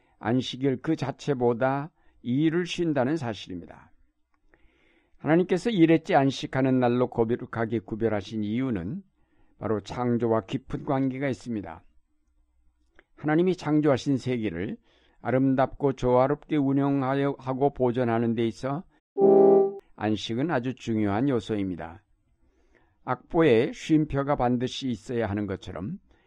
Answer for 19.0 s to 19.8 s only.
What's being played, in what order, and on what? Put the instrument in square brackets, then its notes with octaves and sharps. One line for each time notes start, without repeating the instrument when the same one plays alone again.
[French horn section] E3 G#3 C#4 G4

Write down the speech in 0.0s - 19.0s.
안식일 그 자체보다 일을 쉰다는 사실입니다. 하나님께서 일했지 안식하는 날로 거룩하게 구별하신 이유는 바로 창조와 깊은 관계가 있습니다. 하나님이 창조하신 세계를 아름답고 조화롭게 운영하고 보존하는 데 있어